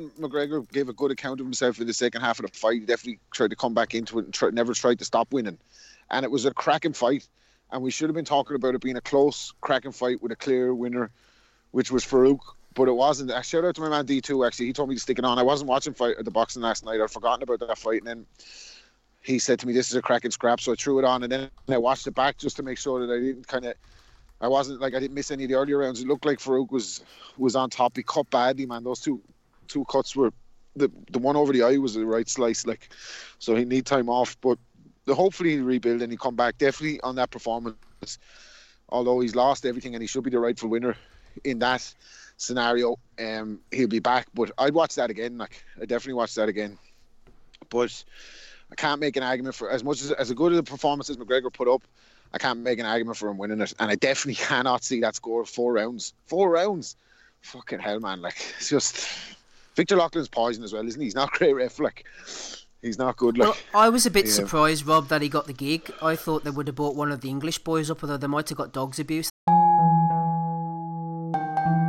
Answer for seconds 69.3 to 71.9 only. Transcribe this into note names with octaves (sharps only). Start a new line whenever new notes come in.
F3 G#5
E3
E3
D#3 G5
G5
E3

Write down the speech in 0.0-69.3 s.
McGregor gave a good account of himself in the second half of the fight. He definitely tried to come back into it and never tried to stop winning. And it was a cracking fight. And we should have been talking about it being a close, cracking fight with a clear winner, which was Farouk. But it wasn't. I shout out to my man D2 actually. He told me to stick it on. I wasn't watching fight at the boxing last night. I'd forgotten about that fight. And then he said to me, This is a cracking scrap. So I threw it on. And then I watched it back just to make sure that I didn't kind of I wasn't like I didn't miss any of the earlier rounds. It looked like Farouk was was on top. He cut badly, man. Those two two cuts were the the one over the eye was the right slice, like so he need time off. But hopefully he'll rebuild and he come back definitely on that performance. Although he's lost everything and he should be the rightful winner in that scenario, um, he'll be back. But I'd watch that again. Like I definitely watch that again. But I can't make an argument for as much as as good as the performance as McGregor put up. I can't make an argument for him winning it, and I definitely cannot see that score of four rounds. Four rounds, fucking hell, man! Like it's just Victor Loughlin's poison as well, isn't he? He's not great ref, like he's not good. Like well, I was a bit yeah. surprised, Rob, that he got the gig. I thought they would have brought one of the English boys up, although they might have got dogs abuse.